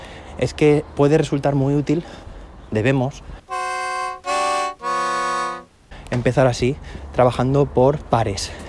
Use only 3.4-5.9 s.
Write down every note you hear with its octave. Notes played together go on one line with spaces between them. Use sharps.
F#4 C5
D4 F#4 G4
F3 B3 C#5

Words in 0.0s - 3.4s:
es que puede resultar muy útil, debemos